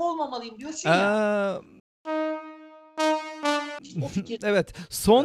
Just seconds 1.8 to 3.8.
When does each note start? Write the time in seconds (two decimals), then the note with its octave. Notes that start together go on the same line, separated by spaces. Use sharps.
2.06 D#4
2.98 D#4
3.43 D4